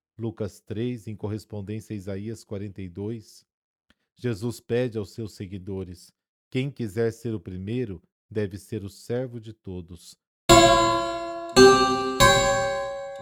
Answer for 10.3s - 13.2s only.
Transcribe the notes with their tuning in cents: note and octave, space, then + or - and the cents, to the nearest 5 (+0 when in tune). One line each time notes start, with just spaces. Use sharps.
E4 +45 C#5 -20 F5 -20
C4 +0 G4 +0
C#5 +0 G5 +0 C6 -20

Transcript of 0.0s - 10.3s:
Lucas 3, em correspondência a Isaías 42. Jesus pede aos seus seguidores: quem quiser ser o primeiro, deve ser o servo de todos.